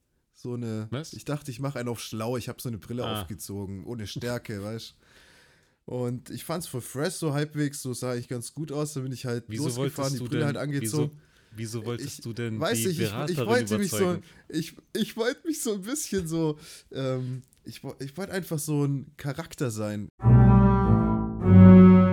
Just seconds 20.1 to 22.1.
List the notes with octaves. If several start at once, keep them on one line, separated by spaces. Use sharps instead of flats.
B1 A2 G3
A1 A2
G1 G2 F#3